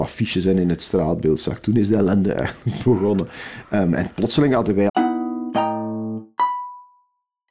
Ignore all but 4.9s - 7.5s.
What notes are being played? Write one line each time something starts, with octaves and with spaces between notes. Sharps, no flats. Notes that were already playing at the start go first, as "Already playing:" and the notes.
B3 D#4 E4 F#5
A2 D#5 G5 A#5
B5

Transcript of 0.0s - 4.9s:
affiches en in het straatbeeld zag. Toen is de ellende eigenlijk begonnen. Ehm, en plotseling hadden wij